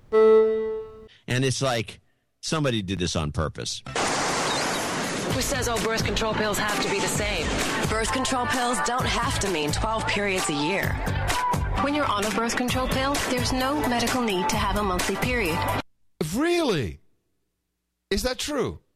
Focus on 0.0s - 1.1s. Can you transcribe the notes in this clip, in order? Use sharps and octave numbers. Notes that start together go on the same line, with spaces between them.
A3